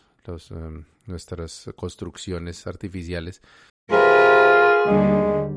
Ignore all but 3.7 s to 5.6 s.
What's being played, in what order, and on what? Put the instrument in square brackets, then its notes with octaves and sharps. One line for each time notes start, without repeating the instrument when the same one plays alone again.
[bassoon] C3 [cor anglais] F4 [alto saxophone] G#4 [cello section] A#4 B4
[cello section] D#2 D3 G3 [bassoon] G#3